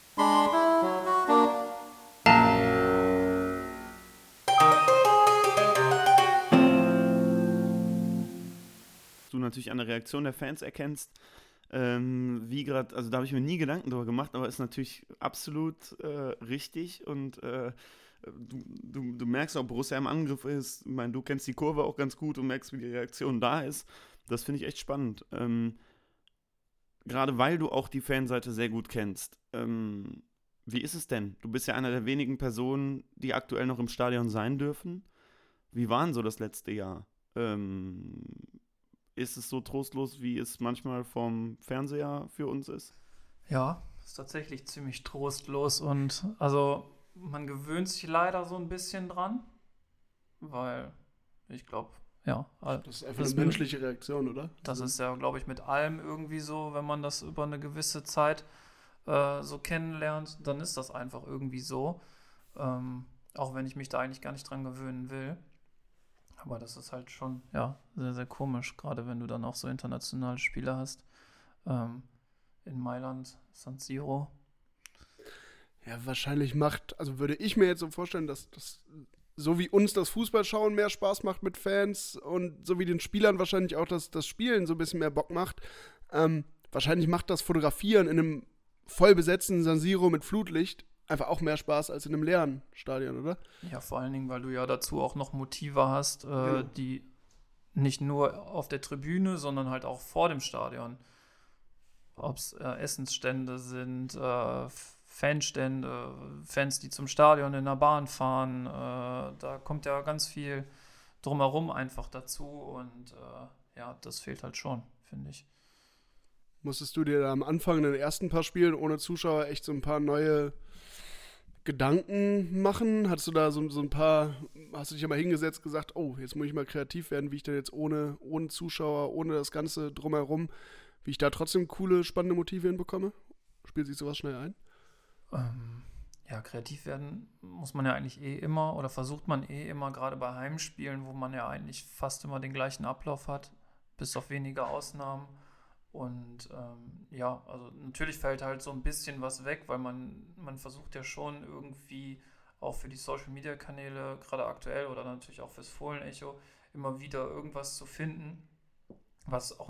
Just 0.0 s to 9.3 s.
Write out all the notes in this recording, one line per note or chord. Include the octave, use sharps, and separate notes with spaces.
G#3 D4 B5 C6
E4
F#3
F#4
A#3 D4
A#1 F#2 F5 A5 A#5
G5
D#3
D#5
C5
G#4
G#4
G4
G#3
C3
F#5
G5
F#4
A2 F3 C4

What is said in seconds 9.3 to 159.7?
du natürlich eine Reaktion der Fans erkennst. Ähm, wie gerade, also da habe ich mir nie Gedanken darüber gemacht, aber ist natürlich absolut äh, richtig und äh, du, du, du, merkst auch, Borussia im Angriff ist. Ich meine, du kennst die Kurve auch ganz gut und merkst, wie die Reaktion da ist. Das finde ich echt spannend. Ähm, gerade weil du auch die Fanseite sehr gut kennst. Ähm, wie ist es denn? Du bist ja einer der wenigen Personen, die aktuell noch im Stadion sein dürfen. Wie war denn so das letzte Jahr? Ähm, ist es so trostlos, wie es manchmal vom Fernseher für uns ist? Ja, ist tatsächlich ziemlich trostlos und also man gewöhnt sich leider so ein bisschen dran, weil ich glaube, ja. Das ist einfach das eine menschliche Reaktion, oder? Das ist ja, glaube ich, mit allem irgendwie so, wenn man das über eine gewisse Zeit äh, so kennenlernt, dann ist das einfach irgendwie so. Ähm, auch wenn ich mich da eigentlich gar nicht dran gewöhnen will. Aber das ist halt schon, ja, sehr, sehr komisch, gerade wenn du dann auch so internationale Spiele hast. Ähm, in Mailand, San Siro. Ja, wahrscheinlich macht, also würde ich mir jetzt so vorstellen, dass das so wie uns das Fußballschauen mehr Spaß macht mit Fans und so wie den Spielern wahrscheinlich auch das, das Spielen so ein bisschen mehr Bock macht. Ähm, wahrscheinlich macht das Fotografieren in einem voll besetzten San Siro mit Flutlicht einfach auch mehr Spaß als in einem leeren Stadion, oder? Ja, vor allen Dingen, weil du ja dazu auch noch Motive hast, äh, ja. die nicht nur auf der Tribüne, sondern halt auch vor dem Stadion. Ob es äh, Essensstände sind, äh, Fanstände, Fans, die zum Stadion in der Bahn fahren. Äh, da kommt ja ganz viel drumherum einfach dazu und äh, ja, das fehlt halt schon, finde ich. Musstest du dir da am Anfang in den ersten paar Spielen ohne Zuschauer echt so ein paar neue Gedanken machen? Hattest du da so, so ein paar, hast du dich mal hingesetzt, gesagt, oh, jetzt muss ich mal kreativ werden, wie ich denn jetzt ohne, ohne Zuschauer, ohne das Ganze drumherum, wie ich da trotzdem coole, spannende Motive hinbekomme? Spielt sich sowas schnell ein? Ähm, ja, kreativ werden muss man ja eigentlich eh immer oder versucht man eh immer, gerade bei Heimspielen, wo man ja eigentlich fast immer den gleichen Ablauf hat, bis auf wenige Ausnahmen. Und ähm, ja, also natürlich fällt halt so ein bisschen was weg, weil man, man versucht ja schon irgendwie auch für die Social Media Kanäle, gerade aktuell oder natürlich auch fürs Fohlen-Echo, immer wieder irgendwas zu finden, was auch